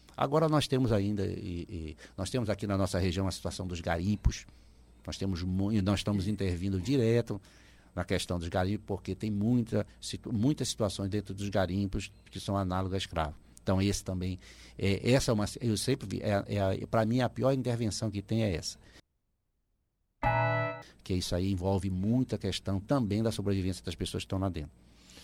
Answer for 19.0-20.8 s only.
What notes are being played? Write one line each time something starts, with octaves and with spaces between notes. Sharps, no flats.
A#2 D#3 D4 B4 E5 G#5 A#5